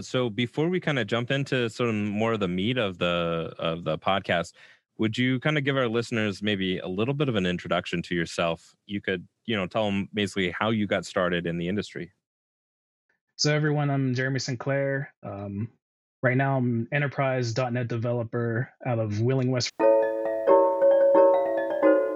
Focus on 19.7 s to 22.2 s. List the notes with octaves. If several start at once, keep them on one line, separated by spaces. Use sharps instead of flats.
E4 A4 C#5 E5
D#5
E5
E4 G4 A#4 C#5 D5
C#5
D5
C#5
E4 G4 A#4 C#5 D5
F5
E5
D#5
D5
D#4 F#4 A4 C5 C#5